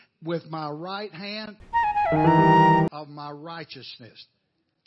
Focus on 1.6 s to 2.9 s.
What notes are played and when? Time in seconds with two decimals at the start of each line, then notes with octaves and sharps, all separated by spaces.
1.73 A#5
1.84 G#5
1.95 G#5
2.06 E5
2.12 D#3 G#5
2.24 E3 A#5
2.37 G3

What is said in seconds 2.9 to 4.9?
of my righteousness.